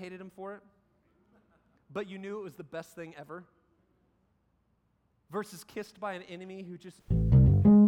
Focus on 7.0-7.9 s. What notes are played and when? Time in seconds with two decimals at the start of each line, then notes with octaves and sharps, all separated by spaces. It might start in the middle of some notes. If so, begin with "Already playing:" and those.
7.10 A1
7.32 C2
7.46 G1
7.65 G#3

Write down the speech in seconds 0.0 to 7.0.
hated him for it? But you knew it was the best thing ever? Versus kissed by an enemy who just